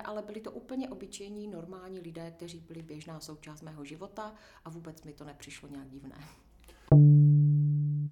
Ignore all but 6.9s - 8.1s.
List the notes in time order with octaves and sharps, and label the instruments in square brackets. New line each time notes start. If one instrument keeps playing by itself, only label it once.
[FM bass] D3